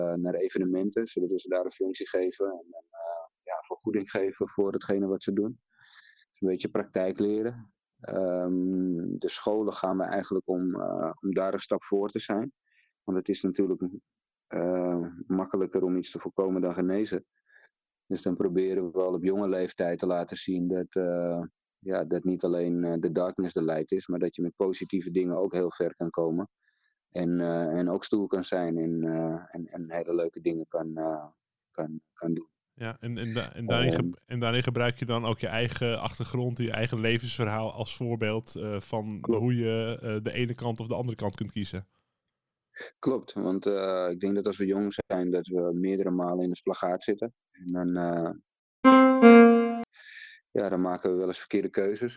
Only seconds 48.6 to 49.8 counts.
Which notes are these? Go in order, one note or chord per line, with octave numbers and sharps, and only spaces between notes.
C4
A#3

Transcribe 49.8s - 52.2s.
ja, dan maken we wel eens verkeerde keuzes.